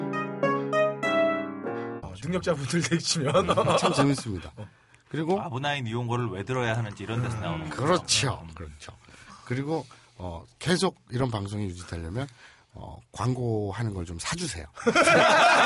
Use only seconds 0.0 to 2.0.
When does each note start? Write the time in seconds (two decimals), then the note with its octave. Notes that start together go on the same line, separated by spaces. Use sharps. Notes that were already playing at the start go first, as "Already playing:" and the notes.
Already playing: C#3 E3 G3
0.13 D#5
0.43 C#3 G#3 B3 C#5
0.73 D#5
1.03 G#2 G3 C#4 E5
1.63 A#2 A#3 C#4 G4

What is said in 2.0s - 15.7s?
어, 능력자분들 계시면 참 재밌습니다. 그리고 아브나인 이용고를 왜 들어야 하는지 이런 데서 나오는 거. 그렇죠. 그렇죠. 그리고 어 계속 이런 방송이 유지되려면 어 광고하는 걸 좀 사주세요.